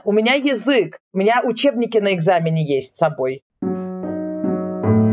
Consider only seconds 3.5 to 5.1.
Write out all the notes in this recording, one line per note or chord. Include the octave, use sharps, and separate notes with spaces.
F#3
D#4
F#3
A2